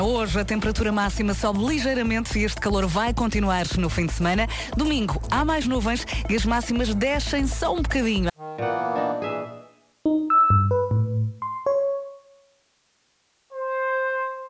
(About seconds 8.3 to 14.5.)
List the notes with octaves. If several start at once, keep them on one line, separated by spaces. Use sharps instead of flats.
D#3
A#2 E3 A#3 B3 F#5
D4 D#4
E3 G#4 E5
D#4
E6
G2
B4
A2
C6
C#5
C5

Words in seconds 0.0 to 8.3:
Hoje a temperatura máxima sobe ligeiramente e este calor vai continuar no fim de semana. Domingo há mais nuvens e as máximas descem só um bocadinho.